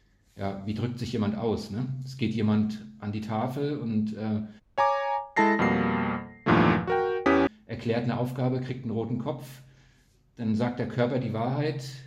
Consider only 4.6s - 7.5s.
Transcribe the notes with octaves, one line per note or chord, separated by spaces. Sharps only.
C#5 G#5 A#5 D6
G#3 E4 A4 A5 A#6 C7
F2 B2 G3 A#3 C7
E2 G2 A#2 D#3 F3 A3
F#4 A#4 G5
E2 E3 C#4 G4 D#6 B6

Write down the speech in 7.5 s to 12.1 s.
erklärt eine Aufgabe, kriegt einen roten Kopf, dann sagt der Körper die Wahrheit